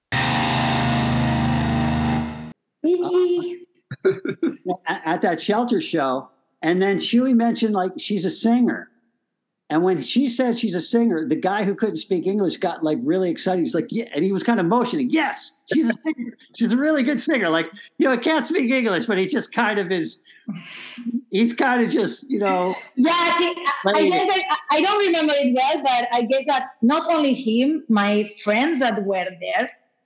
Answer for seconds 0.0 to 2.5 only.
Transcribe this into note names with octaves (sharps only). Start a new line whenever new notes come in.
D#2 C3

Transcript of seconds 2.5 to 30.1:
Wee. at, at that shelter show, and then Chui mentioned like she's a singer. And when she said she's a singer, the guy who couldn't speak English got like really excited. He's like, yeah, and he was kind of motioning, yes, she's a singer. she's a really good singer. Like, you know, I can't speak English, but he just kind of is. He's kind of just, you know, Yeah, I, think, I, I guess that, I don't remember it well, but I guess that not only him, my friends that were there,